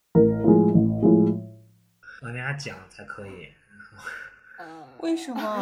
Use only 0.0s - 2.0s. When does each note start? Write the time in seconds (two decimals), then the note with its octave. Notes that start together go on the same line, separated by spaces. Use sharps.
0.15 A1 A#4
0.44 A2 F3 G#3
0.74 A1
1.02 A2 F3 G#3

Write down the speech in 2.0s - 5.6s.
让大家讲才可以。为什么？